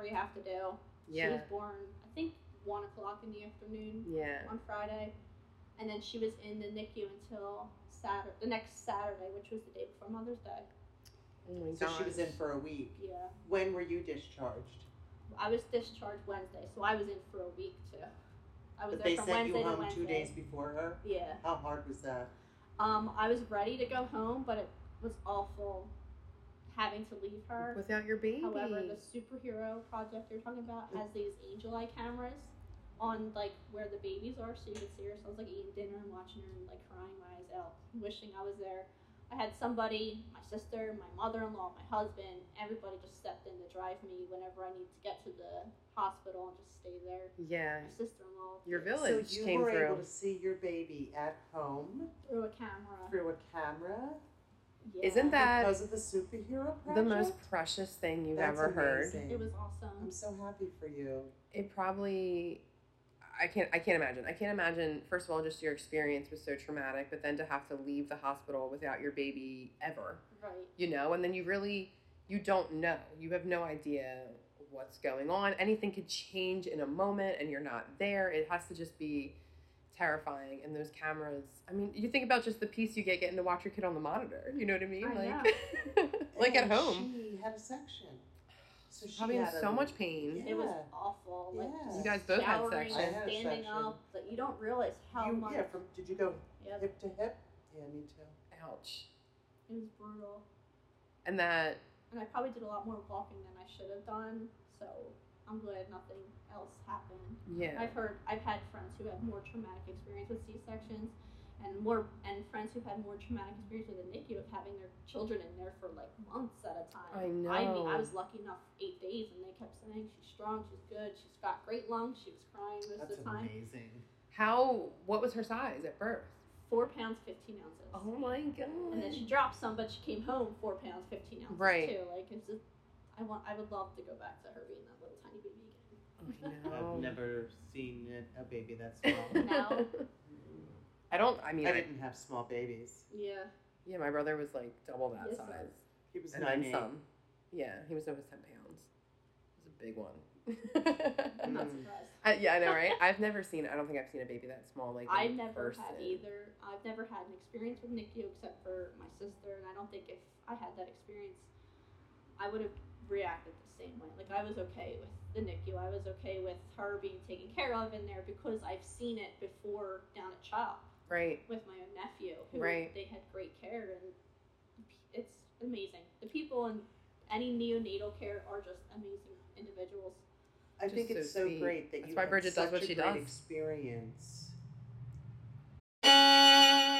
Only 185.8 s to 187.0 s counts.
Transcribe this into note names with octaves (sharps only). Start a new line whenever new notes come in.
C#4 F#6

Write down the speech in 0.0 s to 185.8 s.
you have to do. Yeah. She was born, I think, one o'clock in the afternoon Yeah. on Friday, and then she was in the NICU until Saturday, the next Saturday, which was the day before Mother's Day. Oh my So she was in for a week. Yeah, When were you discharged? I was discharged Wednesday, so I was in for a week too. I was But there they from sent Wednesday you home two days before her. Yeah, How hard was that? um, I was ready to go home, but it was awful having to leave her. Without your baby. However, the superhero project you're talking about has these AngelEye cameras on like where the babies are, so you can see her. So I was like eating dinner and watching her and like crying my eyes out, wishing I was there. I had somebody, my sister, my mother-in-law, my husband, everybody just stepped in to drive me whenever I need to get to the hospital and just stay there. yeah. My sister-in-law Your village so you came were through. able to see your baby at home through a camera. through a camera Yeah. Isn't that because of the superhero project. the most precious thing you've That's ever heard? It was awesome. I'm so happy for you. It probably I can't I can't imagine. I can't imagine first of all just your experience was so traumatic, but then to have to leave the hospital without your baby ever. Right. You know, and then you really you don't know. You have no idea what's going on. Anything could change in a moment and you're not there. It has to just be terrifying and those cameras i mean you think about just the peace you get getting to watch your kid on the monitor you know what i mean I like like at home She had a section. So she probably had so a- much pain Yeah. It was awful. Like Yeah. You guys both had showering, sections. Had standing section. up, but you don't realize how You- much. yeah, from did you go Yep, hip to hip? Yeah, me too. ouch it was brutal. and that And I probably did a lot more walking than I should have done. So I'm glad nothing else happened. yeah I've heard, I've had friends who have more traumatic experience with C sections, and more, and friends who've had more traumatic experience with the NICU of having their children in there for like months at a time. I know. I mean. I was lucky enough eight days, and they kept saying she's strong, she's good, she's got great lungs. She was crying most That's of the time. That's amazing. how what was her size at birth Four pounds fifteen ounces. oh my god And then she dropped some, but she came home four pounds fifteen ounces Right. too. Like it's just, I want, I would love to go back to her being that little tiny baby again. I know. I've never seen a, a baby that small. No. I don't I mean I I didn't have small babies. Yeah. yeah my brother was like double that Yes, size He was and nine eight. some yeah he was almost 10 pounds it was a big one I'm not surprised. I, yeah I know right I've never seen I don't think I've seen a baby that small like I in never person. had either. I've never had an experience with NICU except for my sister, and I don't think if I had that experience, I would have reacted the same way. Like I was okay with the NICU. I was okay with her being taken care of in there because I've seen it before down at CHOP right with my own nephew, who Right. they had great care, and it's amazing. The people in any neonatal care are just amazing individuals. I think it's so so great that That's you why had Bridget does such what a she great does. experience